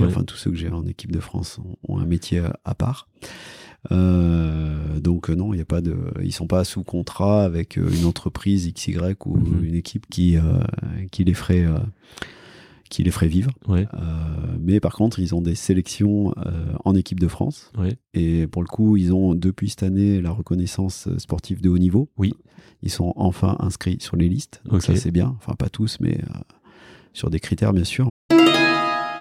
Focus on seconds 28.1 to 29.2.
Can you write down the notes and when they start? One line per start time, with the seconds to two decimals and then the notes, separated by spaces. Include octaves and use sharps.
28.30 E4
28.38 F5
28.46 D#5
28.54 G#5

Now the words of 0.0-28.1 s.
Enfin, tous ceux que j'ai en équipe de France ont ont un métier à part. Euh, donc non, il y a pas de, ils sont pas sous contrat avec euh, une entreprise XY ou mhm. une équipe qui euh, qui les ferait euh, qui les ferait vivre. Ouais. mais par contre, ils ont des sélections en équipe de France. Ouais. Et pour le coup, ils ont depuis cette année la reconnaissance sportive de haut niveau. Oui. Ils sont enfin inscrits sur les listes. Donc ça c'est bien. Enfin pas tous, mais sur des critères bien sûr.